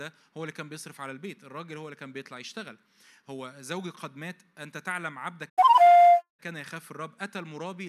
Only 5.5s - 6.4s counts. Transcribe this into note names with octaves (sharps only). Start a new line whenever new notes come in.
F#5
C6
A#5
B5
F5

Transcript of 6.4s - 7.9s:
كان يخاف الرب. أتى المرابي